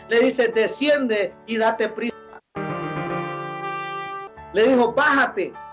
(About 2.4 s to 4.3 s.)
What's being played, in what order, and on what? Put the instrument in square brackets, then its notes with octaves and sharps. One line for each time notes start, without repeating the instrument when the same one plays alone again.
[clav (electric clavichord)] D#3 G3 [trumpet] G4
[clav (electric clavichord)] D3 F3
D#3
D3 F3
[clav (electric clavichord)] D3 F3 [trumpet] G4
[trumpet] G4